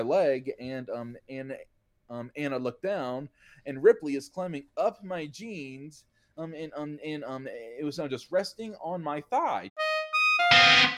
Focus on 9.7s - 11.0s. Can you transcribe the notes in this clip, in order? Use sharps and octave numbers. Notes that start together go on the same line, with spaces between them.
D#5
D#6
F5
B3 C4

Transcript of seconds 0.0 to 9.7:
leg and um and um and i looked down and ripley is climbing up my jeans um and um and um it was uh, just resting on my thigh